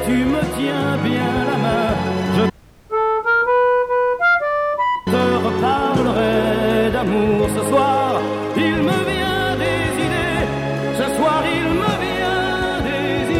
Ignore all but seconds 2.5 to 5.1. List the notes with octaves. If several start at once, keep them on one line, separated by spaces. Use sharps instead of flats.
A4
A#4
B4
B4
F5
D5
B5